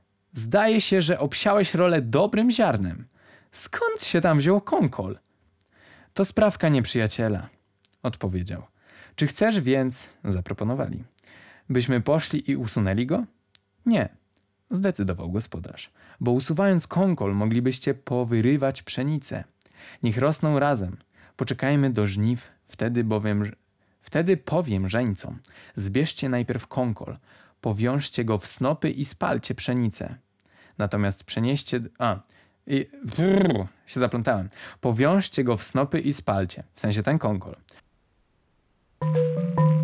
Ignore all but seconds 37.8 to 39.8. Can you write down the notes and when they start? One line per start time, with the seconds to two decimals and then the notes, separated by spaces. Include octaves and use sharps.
39.02 D#3
39.15 B4
39.37 F3
39.58 D#3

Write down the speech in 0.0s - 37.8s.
zdaje się, że obsiałeś rolę dobrym ziarnem. Skąd się tam wziął kąkol? To sprawka nieprzyjaciela, odpowiedział. Czy chcesz więc, zaproponowali, byśmy poszli i usunęli go? Nie, zdecydował gospodarz, bo usuwając kąkol moglibyście powyrywać pszenicę. Niech rosną razem. Poczekajmy do żniw, wtedy bowiem Wtedy powiem żeńcom: zbierzcie najpierw kąkol, powiążcie go w snopy i spalcie pszenicę. Natomiast przenieście. A, i, brrr, się zaplątałem. Powiążcie go w snopy i spalcie, w sensie ten kąkol.